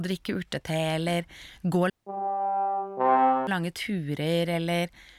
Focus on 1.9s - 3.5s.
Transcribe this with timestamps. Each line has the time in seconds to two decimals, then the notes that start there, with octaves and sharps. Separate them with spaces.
2.07 G3
2.98 C3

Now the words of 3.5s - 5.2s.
lange turer, eller